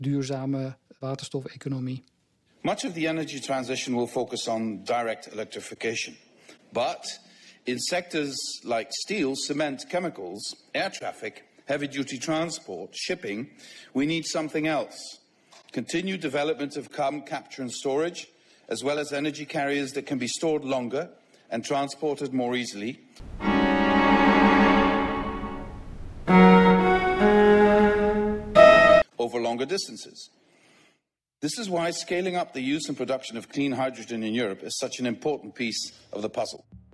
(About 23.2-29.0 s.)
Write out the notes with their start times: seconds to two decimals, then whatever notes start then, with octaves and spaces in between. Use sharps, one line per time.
23.41 G3 G#3 C#4 D#4 F#4 A4
26.28 F#3 A#4
26.80 F#4
27.20 G#3
28.55 D#5 E5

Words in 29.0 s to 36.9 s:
over longer distances. This is why scaling up the use and production of clean hydrogen in Europe is such an important piece of the puzzle.